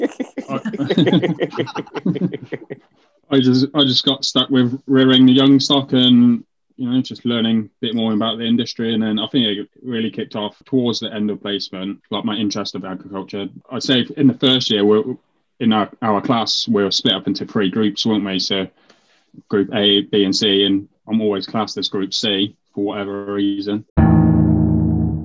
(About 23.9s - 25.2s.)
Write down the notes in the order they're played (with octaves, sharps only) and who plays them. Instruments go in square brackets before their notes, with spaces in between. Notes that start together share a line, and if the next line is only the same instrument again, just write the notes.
[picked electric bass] E2 A2 D#3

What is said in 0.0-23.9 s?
I, I just I just got stuck with rearing the young stock and you know just learning a bit more about the industry. And then I think it really kicked off towards the end of placement like my interest of agriculture. I'd say in the first year we're in our, our class we were split up into three groups weren't we? So group A B and C and I'm always classed as group C for whatever reason.